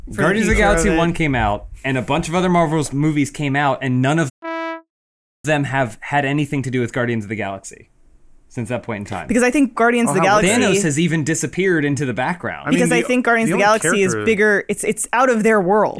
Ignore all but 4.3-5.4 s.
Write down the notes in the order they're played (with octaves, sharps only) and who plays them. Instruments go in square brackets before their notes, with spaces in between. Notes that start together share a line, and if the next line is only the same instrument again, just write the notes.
[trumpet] E4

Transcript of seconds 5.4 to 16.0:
them have had anything to do with Guardians of the Galaxy since that point in time. because I think Guardians of the oh, Galaxy Thanos has even disappeared into the background. mean, because I think Guardians the of the only Galaxy is bigger. It's it's out of their world.